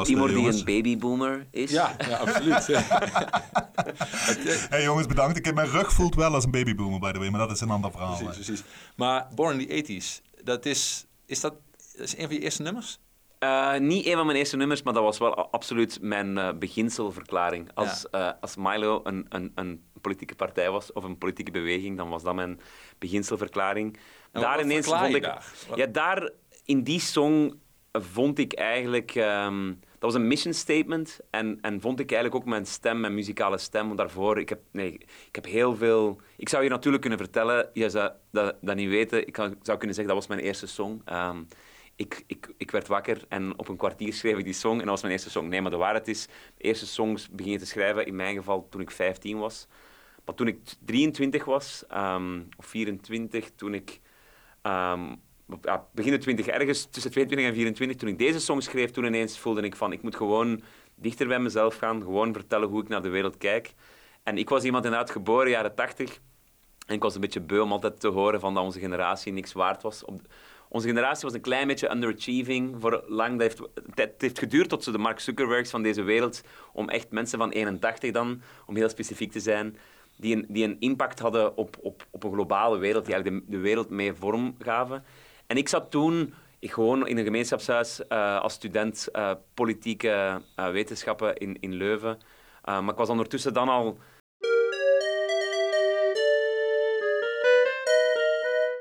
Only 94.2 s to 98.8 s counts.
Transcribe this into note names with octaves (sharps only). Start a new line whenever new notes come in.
G4 A#4
C#5
D#5
E5
D#5
E5
D#5
A4 D5
G#4
A#4
B4
C5
B4 D#5
A#4
B4